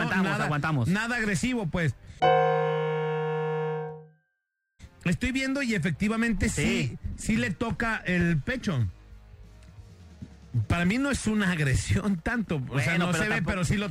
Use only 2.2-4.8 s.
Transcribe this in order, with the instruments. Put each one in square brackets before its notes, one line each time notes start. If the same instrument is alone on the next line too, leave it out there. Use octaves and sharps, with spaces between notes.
[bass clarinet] D#3 [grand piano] C5 F#5